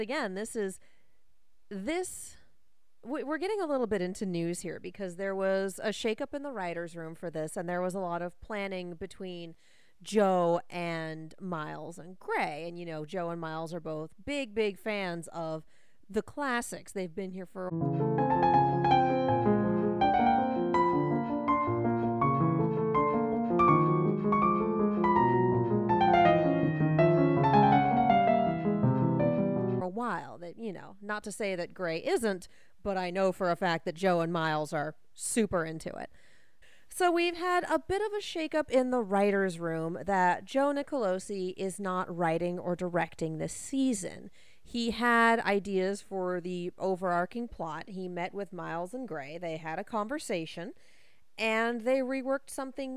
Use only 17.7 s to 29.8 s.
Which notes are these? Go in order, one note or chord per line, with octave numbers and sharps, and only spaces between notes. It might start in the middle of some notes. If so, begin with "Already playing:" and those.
Already playing: E3
C#3
A3
C4 G#5
A5
F3
G#5
C#3 G#5
F3
G#5
C4 G5
C4
A#2 G#5
G#3
F3
G#3
D4 G5
F#5
A#3
G5
C4
F3
F3 B5
D3
A#3
D4
D4 C6
A#2
A#3
A#3
C#3 C#6
E3
A3
A3
D4 C6
A#3
A#3
F3
D6
D#3 C#6
F#3
G#3
G#3
C#6
F3 D6
A3
G#3
F3
B5
B2 A#5
F#3
A#2
G#3
F3 A5
G5
F3 F#5
F5
E3 D#5
C#4
D#3
D#3
F3 E5
C#4
C#3
A5
G#3 G#5
G5
C#4 F#5
F#5
A#3
F#5
G3 F5
A#3 E5
E3
G#3
C3
E3
B3 D5
G3
B2